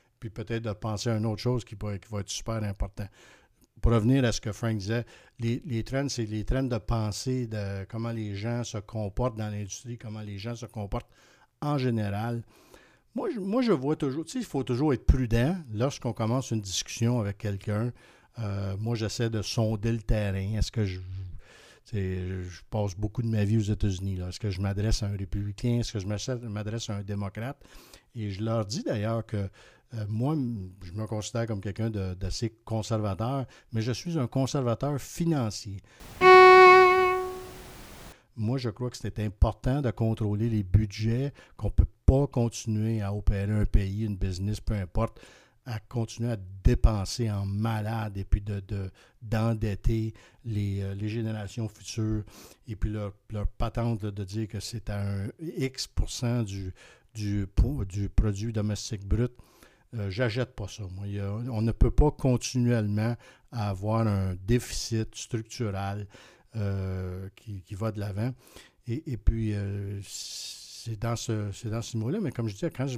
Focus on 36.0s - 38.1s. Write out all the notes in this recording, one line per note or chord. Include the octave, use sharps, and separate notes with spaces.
F#4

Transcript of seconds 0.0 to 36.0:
Puis peut-être de penser à une autre chose qui, qui va être super important pour revenir à ce que Frank disait, les, les trends, c'est les trends de pensée de comment les gens se comportent dans l'industrie, comment les gens se comportent en général. Moi, je, vois toujours, tu il faut toujours être prudent lorsqu'on commence une discussion avec quelqu'un. Euh, moi, j'essaie de sonder le terrain. Est-ce que je, je passe beaucoup de ma vie aux États-Unis. Est-ce que je m'adresse à un républicain? Est-ce que je m'adresse à un démocrate? Et je leur dis d'ailleurs que euh, moi, je me considère comme quelqu'un d'assez conservateur, mais je suis un conservateur financier.